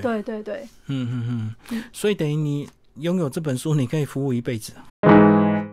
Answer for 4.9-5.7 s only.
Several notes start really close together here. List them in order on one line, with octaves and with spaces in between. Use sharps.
G#3 E3 G#2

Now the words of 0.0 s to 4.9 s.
对对对，嗯嗯嗯，所以等于你。拥有这本书，你可以服务一辈子。